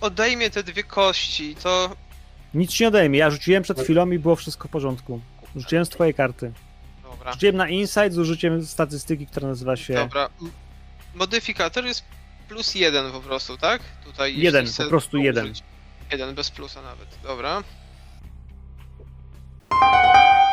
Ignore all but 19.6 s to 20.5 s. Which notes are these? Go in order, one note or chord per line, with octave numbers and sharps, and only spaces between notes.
C6
G5
F#5
F#5
G5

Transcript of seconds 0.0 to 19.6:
odejmie te dwie kości, to nic ci nie odejmie. Ja rzuciłem przed chwilą i było wszystko w porządku. Rzuciłem z twojej karty. dobra. Rzuciłem na insight z użyciem statystyki, która nazywa się Dobra. Modyfikator jest plus jeden po prostu, tak? Tutaj Jeden, po prostu jeden. Jeden, bez plusa nawet. Dobra.